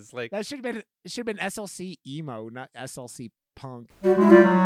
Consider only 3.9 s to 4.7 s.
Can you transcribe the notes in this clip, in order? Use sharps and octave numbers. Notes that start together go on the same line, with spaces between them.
G3 F#4
G#3 E4
G3 F4
F#3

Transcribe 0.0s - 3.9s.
It's like That should have been it should have been SLC emo, not SLC punk,